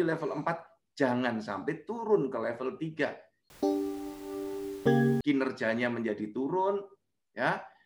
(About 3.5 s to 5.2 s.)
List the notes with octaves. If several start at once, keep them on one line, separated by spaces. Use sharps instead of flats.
D4 G4
C#3 A#3 G4 G#6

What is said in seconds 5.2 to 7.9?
kinerjanya menjadi turun, ya,